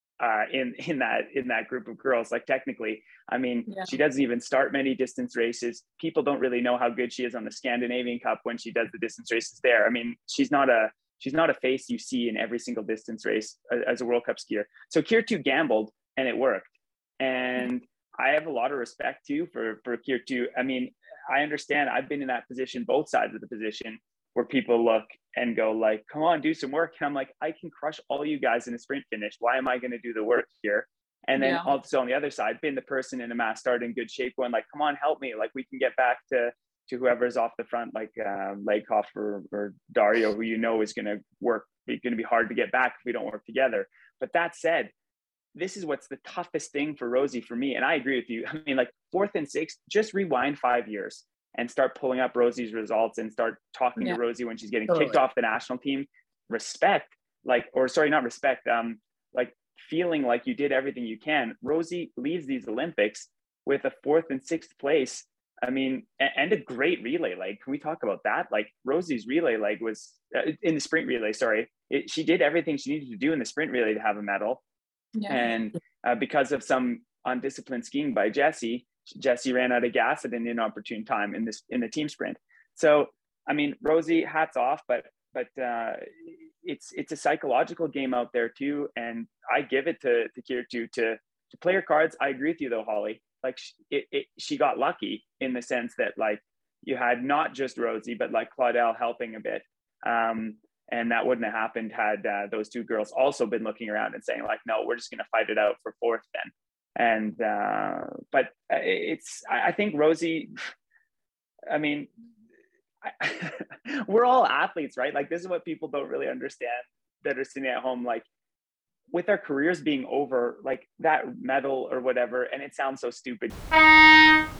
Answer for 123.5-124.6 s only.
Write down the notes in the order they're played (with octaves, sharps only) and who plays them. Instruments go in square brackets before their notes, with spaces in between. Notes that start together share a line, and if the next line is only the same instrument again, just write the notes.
[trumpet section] D#4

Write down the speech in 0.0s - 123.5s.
uh, in in that in that group of girls. Like technically, I mean, yeah. she doesn't even start many distance races. People don't really know how good she is on the Scandinavian Cup when she does the distance races there. I mean, she's not a she's not a face you see in every single distance race as a World Cup skier. So Kertu gambled and it worked, and I have a lot of respect too for for Kertu. I mean, I understand. I've been in that position, both sides of the position where people look and go like, come on, do some work. And I'm like, I can crush all you guys in a sprint finish. Why am I going to do the work here? And then yeah. also on the other side, being the person in a mass start in good shape, going like, come on, help me. Like we can get back to to whoever's off the front, like uh, Legkov or, or Dario, who you know is going to work, going to be hard to get back if we don't work together. But that said, this is what's the toughest thing for Rosie for me. And I agree with you. I mean, like fourth and sixth, just rewind five years and start pulling up Rosie's results and start talking yeah. to Rosie when she's getting totally. kicked off the national team. Respect, like, or sorry, not respect, um, like feeling like you did everything you can. Rosie leaves these Olympics with a fourth and sixth place. I mean, and a great relay leg. Can we talk about that? Like Rosie's relay leg was uh, in the sprint relay. Sorry, it, she did everything she needed to do in the sprint relay to have a medal. Yeah. And uh, because of some undisciplined skiing by Jessie, Jessie ran out of gas at an inopportune time in this in the team sprint. So I mean, Rosie, hats off, but but uh, it's it's a psychological game out there too, and I give it to to Kertu to to play her cards. I agree with you though, Holly. Like it, it, she got lucky in the sense that like you had not just Rosie, but like Claudel helping a bit. Um, and that wouldn't have happened had uh, those two girls also been looking around and saying like, no, we're just going to fight it out for fourth then and uh, but it's I think Rosie. I mean, I, we're all athletes, right? Like this is what people don't really understand that are sitting at home. Like with our careers being over, like that medal or whatever, and it sounds so stupid